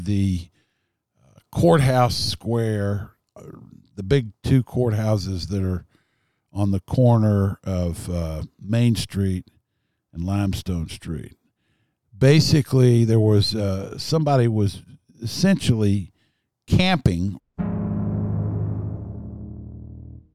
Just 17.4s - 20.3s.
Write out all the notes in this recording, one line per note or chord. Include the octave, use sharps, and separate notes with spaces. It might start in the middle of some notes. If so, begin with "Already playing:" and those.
D#1 G#1 F3 G#3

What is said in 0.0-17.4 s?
the courthouse square, uh, the big two courthouses that are on the corner of uh, Main Street and Limestone Street. Basically, there was uh, somebody was essentially camping